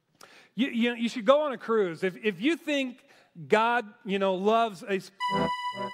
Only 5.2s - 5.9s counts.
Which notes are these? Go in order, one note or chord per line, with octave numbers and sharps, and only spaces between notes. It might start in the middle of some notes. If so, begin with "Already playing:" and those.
Already playing: B5
E2 C3 E3 G3
B2 G3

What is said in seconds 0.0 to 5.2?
You, you, you should go on a cruise. If, if you think God, you know, loves a,